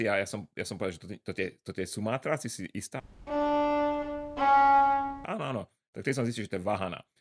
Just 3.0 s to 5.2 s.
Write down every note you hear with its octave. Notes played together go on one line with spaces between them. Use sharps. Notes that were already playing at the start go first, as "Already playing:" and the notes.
D4
C#4